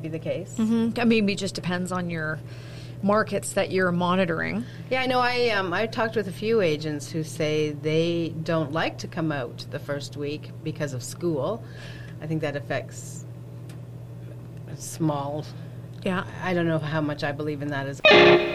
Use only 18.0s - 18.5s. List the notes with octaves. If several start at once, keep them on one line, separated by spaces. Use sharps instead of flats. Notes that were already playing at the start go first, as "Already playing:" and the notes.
F4 G#4 D5 D#5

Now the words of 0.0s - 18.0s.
be the case. Mm-hmm. I mean, it just depends on your markets that you're monitoring. Yeah, I know. I um, I talked with a few agents who say they don't like to come out the first week because of school. I think that affects small. Yeah, I don't know how much I believe in that as